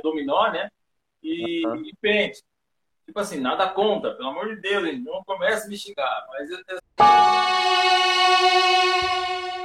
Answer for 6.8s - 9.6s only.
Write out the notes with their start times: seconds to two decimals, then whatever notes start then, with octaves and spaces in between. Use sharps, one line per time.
7.00 F#4 F#5 G#5 D6